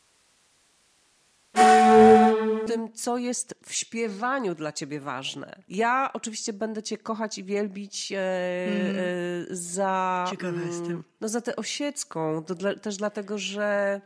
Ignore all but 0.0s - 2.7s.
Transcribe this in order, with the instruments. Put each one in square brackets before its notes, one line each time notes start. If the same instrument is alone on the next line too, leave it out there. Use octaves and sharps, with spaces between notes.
[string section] A3 [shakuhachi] F#5